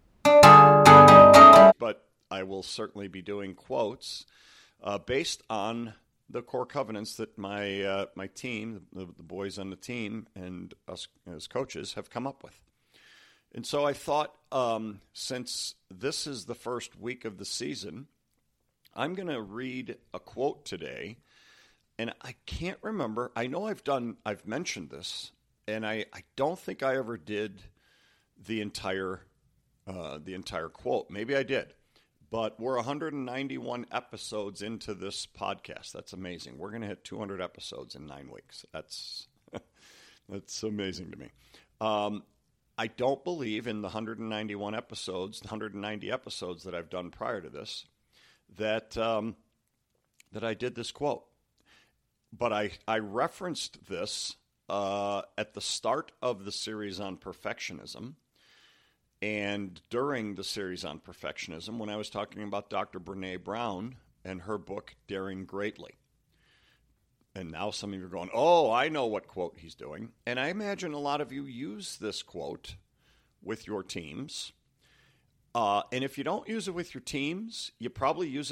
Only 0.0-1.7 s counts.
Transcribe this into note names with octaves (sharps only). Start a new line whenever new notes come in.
D4
D3 G3 F4 G#4 A4 A5
G2 D3 B3 G#4 A4 F#5
G3 D#4
G#3 A3 C#4 D#4 A#4 D#5
G3 E4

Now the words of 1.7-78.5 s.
but I will certainly be doing quotes uh, based on the core covenants that my uh, my team, the, the, boys on the team, and us as coaches have come up with. And so I thought, um, since this is the first week of the season, I'm going to read a quote today, and I can't remember. I know I've done, I've mentioned this, and I, I don't think I ever did the entire uh, the entire quote. Maybe I did, but we're 191 episodes into this podcast. That's amazing. We're going to hit 200 episodes in nine weeks. That's that's amazing to me. Um, I don't believe in the 191 episodes, 190 episodes that I've done prior to this that um, that I did this quote, but I I referenced this uh, at the start of the series on perfectionism. And during the series on perfectionism, when I was talking about Dr. Brene Brown and her book, Daring Greatly. And now some of you are going, oh, I know what quote he's doing. And I imagine a lot of you use this quote with your teams Uh, and if you don't use it with your teams, you probably use